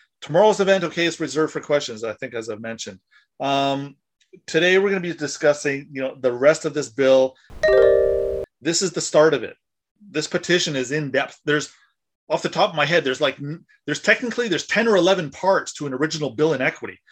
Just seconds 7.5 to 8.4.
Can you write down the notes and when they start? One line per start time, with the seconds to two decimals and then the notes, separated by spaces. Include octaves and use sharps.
7.63 D#5
7.68 G4
7.73 C5
7.78 A#4
7.82 D5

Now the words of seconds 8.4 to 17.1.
This is the start of it. This petition is in depth. There's off the top of my head there's like there's technically there's 10 or 11 parts to an original bill in equity.